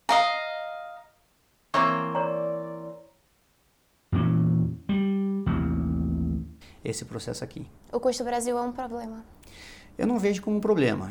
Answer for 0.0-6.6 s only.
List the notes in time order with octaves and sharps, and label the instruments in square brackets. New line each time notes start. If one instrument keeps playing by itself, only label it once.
[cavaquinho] D#5 F5 A#5
[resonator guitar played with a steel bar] E3 A#3 C4 [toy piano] C#5 C#6 D6
[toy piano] C#5 A#5 [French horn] D5
[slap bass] E2 A#2 E3 C#4
G3
A1 D#2 C3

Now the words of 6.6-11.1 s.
esse processo aqui. O custo Brasil é um problema? Eu não vejo como um problema.